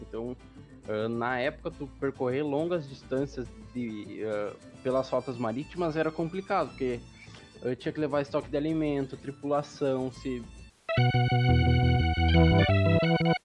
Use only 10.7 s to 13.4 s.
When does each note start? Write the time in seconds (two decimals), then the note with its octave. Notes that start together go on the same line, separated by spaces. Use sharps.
10.89 E5
10.97 B2 F#5
11.14 B2
11.32 B2
11.49 E2
11.66 B2
11.83 E2
12.00 E2
12.17 E2
12.29 G5
12.34 E3 F#5
12.51 G2
12.59 D5
12.68 G2 E5
12.86 E3
13.02 E3 F#5
13.20 E3 F#5